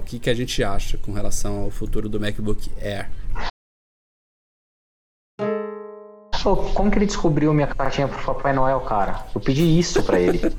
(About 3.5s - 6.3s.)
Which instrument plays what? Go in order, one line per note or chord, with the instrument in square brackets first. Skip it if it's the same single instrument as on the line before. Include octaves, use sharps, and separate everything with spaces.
[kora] G#3 G#4 A4